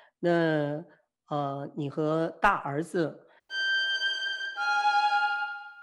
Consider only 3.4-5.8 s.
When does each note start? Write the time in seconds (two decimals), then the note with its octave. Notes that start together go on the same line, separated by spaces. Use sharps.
3.51 G6
4.57 G#5 F6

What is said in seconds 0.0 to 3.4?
那呃，你和大儿子。